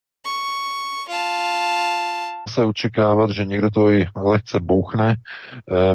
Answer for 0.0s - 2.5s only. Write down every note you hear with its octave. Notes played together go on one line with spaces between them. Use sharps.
C#6
F4 A5